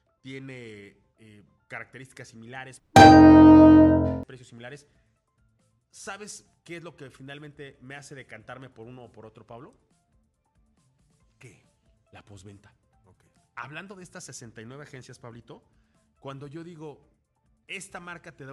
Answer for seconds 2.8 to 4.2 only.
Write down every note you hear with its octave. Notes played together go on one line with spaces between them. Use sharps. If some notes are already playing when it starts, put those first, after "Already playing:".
F1 D#4 G5